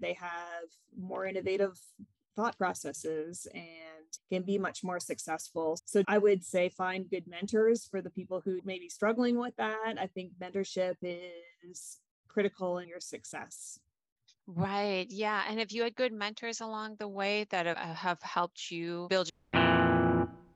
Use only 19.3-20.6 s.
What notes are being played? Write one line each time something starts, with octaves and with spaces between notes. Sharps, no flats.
F2 A#2 E3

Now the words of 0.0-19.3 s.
They have more innovative thought processes and can be much more successful. So I would say find good mentors for the people who may be struggling with that. I think mentorship is critical in your success. Right. Yeah. And if you had good mentors along the way that uh, have helped you build